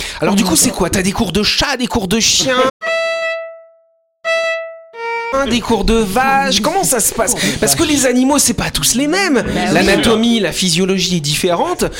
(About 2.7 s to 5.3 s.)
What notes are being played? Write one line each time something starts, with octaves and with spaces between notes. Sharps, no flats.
E5
E5
A#4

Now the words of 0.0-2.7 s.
Alors du coup, c'est quoi? T'as des cours de chat, des cours de chien,